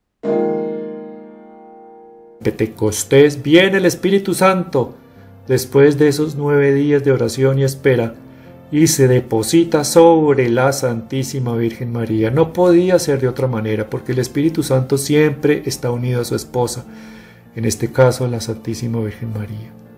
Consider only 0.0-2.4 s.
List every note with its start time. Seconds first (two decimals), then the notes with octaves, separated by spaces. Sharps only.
0.23 D#3 F3 G#3 A#3